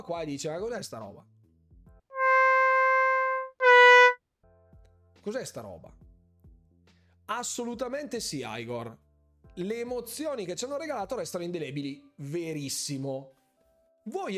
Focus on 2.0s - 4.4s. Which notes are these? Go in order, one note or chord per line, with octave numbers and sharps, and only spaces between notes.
C5
B4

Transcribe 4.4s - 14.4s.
Cos'è sta roba? Assolutamente sì, Igor. Le emozioni che ci hanno regalato restano indelebili. Verissimo. Voi